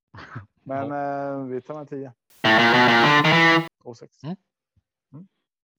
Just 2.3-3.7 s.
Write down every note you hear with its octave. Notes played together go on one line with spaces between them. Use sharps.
A2
A#2
B2
A#2
D3
D#3
E3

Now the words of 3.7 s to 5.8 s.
och 6. Mm. Mm.